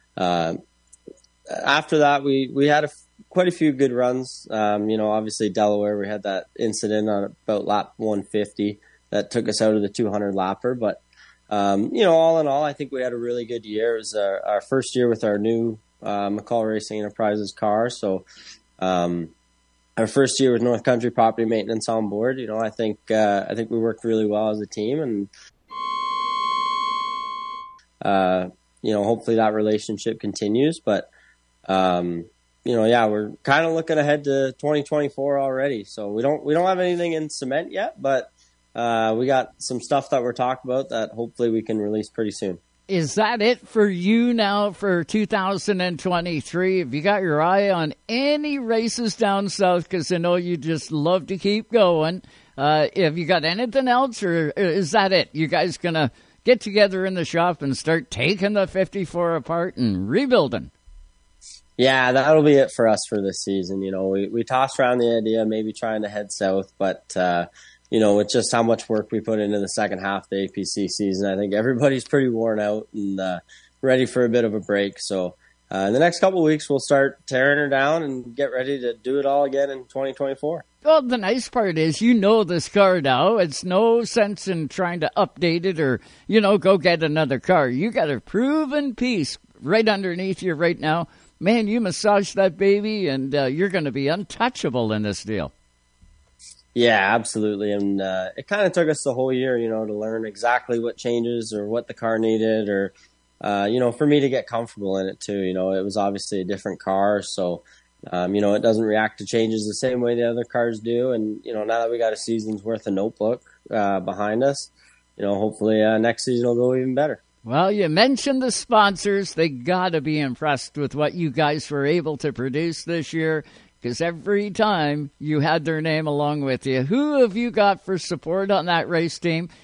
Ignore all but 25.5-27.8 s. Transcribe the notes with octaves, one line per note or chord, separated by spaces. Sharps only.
C6 C#6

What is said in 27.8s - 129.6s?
uh, you know, hopefully that relationship continues. But um, you know, yeah, we're kind of looking ahead to 2024 already. So we don't we don't have anything in cement yet, but uh, we got some stuff that we're talking about that hopefully we can release pretty soon is that it for you now for 2023? Have you got your eye on any races down south? Because I know you just love to keep going. Uh, have you got anything else, or is that it? You guys gonna get together in the shop and start taking the 54 apart and rebuilding? Yeah, that'll be it for us for this season. You know, we we tossed around the idea maybe trying to head south, but. Uh, you know, with just how much work we put into the second half of the APC season, I think everybody's pretty worn out and uh, ready for a bit of a break. So uh, in the next couple weeks, we'll start tearing her down and get ready to do it all again in 2024. Well, the nice part is you know this car now. It's no sense in trying to update it or, you know, go get another car. You got a proven piece right underneath you right now. Man, you massage that baby and uh, you're going to be untouchable in this deal. Yeah, absolutely. And uh, it kind of took us the whole year, you know, to learn exactly what changes or what the car needed, or uh, you know, for me to get comfortable in it too. You know, it was obviously a different car, so um, you know, it doesn't react to changes the same way the other cars do. And you know, now that we got a season's worth of notebook uh, behind us, you know, hopefully uh, next season will go even better. Well, you mentioned the sponsors. They got to be impressed with what you guys were able to produce this year because every time you had their name along with you. Who have you got for support on that race team?